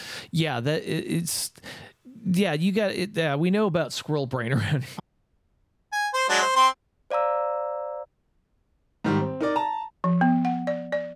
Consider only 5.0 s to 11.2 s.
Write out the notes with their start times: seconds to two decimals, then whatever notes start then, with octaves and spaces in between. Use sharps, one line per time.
5.92 G#5
6.14 C5
6.29 F#3 G#3 D4
6.42 C5
6.56 C4 C6
7.10 C5 D5 F5 A#5 E6
9.04 G#2 D#3 G3
9.21 C4
9.41 D#4 A#4 D5
9.56 A5 A#5
10.04 F3
10.21 B3
10.45 F#5
10.67 D5
10.92 D5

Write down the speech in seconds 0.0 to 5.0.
yeah, that it, it's. Yeah, you got it. Uh, we know about squirrel brain around here.